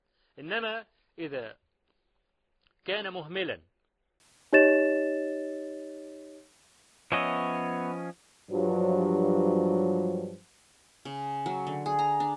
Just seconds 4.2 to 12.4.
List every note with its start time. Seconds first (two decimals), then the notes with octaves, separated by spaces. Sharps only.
4.53 D#4 G4 C#5 D#5 A6 E7
7.12 F3 B3 C#4 C#5 D#5 E5
8.51 G2 F3 F#3
11.05 C#3
11.46 F#3
11.67 D3
11.86 G#4
11.99 A#5
12.20 D4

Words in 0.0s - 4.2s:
إنما إذا كان مهملا